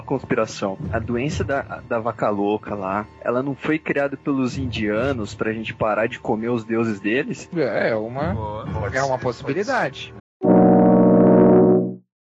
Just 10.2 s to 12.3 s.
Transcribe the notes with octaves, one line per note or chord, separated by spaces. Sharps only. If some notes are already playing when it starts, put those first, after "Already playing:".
B2 F#3 A#3 D4 D#4 F#4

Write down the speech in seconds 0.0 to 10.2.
a conspiração. A doença da, da vaca louca lá, ela não foi criada pelos indianos pra gente parar de comer os deuses deles? É, é uma, Pode é ser, uma pode possibilidade.